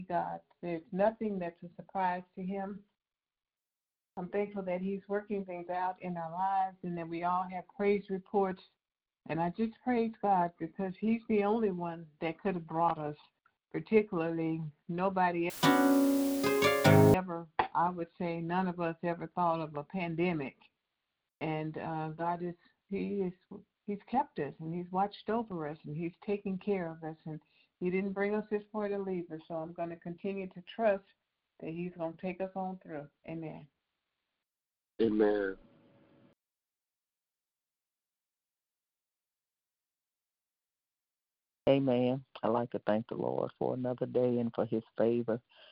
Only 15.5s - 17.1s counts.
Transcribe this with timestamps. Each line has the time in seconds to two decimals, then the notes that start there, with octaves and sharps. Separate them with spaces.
15.63 B3 C#4 D4 F#4
16.43 G#4 C5
16.62 C#5 D5 F5
16.84 G#2 C3 D#3